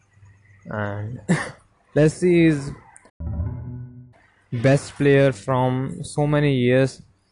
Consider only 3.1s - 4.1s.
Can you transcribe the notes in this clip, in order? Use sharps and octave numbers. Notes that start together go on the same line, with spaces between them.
E2
A2
E2
F2
B2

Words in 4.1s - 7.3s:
best player from so many years.